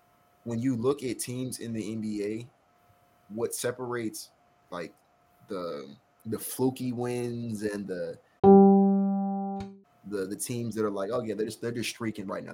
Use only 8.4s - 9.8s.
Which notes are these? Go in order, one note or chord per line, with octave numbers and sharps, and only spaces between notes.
G3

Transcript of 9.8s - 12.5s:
the the teams that are like, oh yeah, they're just they're just streaking right now.